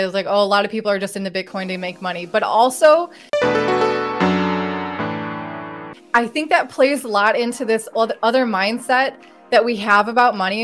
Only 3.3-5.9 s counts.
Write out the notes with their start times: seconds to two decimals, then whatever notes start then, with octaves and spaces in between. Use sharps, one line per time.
3.33 D5
3.42 E2 B2 A3 D4 B4
3.55 A4
3.68 F#4
3.81 A4
4.20 F#2 F#3 D4
4.99 A2 E3 D4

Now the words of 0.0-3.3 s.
Is like, oh, a lot of people are just into Bitcoin to make money, but also